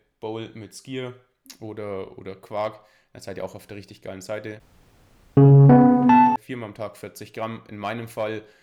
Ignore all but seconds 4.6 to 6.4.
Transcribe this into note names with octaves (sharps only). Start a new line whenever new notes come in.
C#3
B3
A5